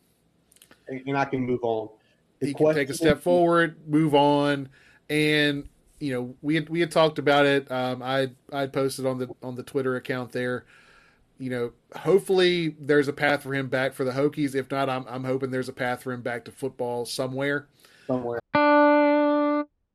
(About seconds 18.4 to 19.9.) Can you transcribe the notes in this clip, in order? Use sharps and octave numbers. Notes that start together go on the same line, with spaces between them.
D4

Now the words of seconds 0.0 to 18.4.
and, and I can move on." The he can take a step forward, move on, and you know we had, we had talked about it. Um, I I posted on the on the Twitter account there. You know, hopefully there's a path for him back for the Hokies. If not, I'm I'm hoping there's a path for him back to football somewhere. Somewhere.